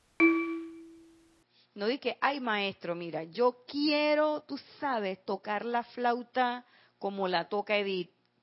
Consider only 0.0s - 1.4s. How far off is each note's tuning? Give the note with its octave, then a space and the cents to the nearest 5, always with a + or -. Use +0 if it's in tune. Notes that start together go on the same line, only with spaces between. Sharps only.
E4 +0